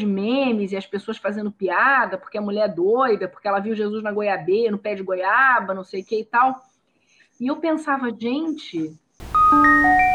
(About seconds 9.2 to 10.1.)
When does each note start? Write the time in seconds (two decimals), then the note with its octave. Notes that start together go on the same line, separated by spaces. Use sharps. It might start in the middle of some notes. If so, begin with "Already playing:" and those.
9.35 D#6
9.52 D4
9.64 A#6
9.84 F#5
9.99 D7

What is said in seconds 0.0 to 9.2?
de memes e as pessoas fazendo piada porque a mulher é doida, porque ela viu Jesus na goiabeira, no pé de goiaba, não sei o que e tal. E eu pensava, gente,